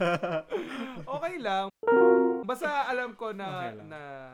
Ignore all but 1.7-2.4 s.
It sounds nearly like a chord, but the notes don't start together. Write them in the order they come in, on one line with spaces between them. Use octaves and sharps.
A4 A#4 C4 F#4 F4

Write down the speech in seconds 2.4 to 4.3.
Basta alam ko na Okay lang. na